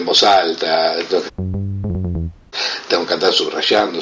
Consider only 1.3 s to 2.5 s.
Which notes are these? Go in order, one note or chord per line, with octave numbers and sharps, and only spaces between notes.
F#2
G2
G#2
F2
F#2
F2
E2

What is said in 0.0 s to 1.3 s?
en voz alta,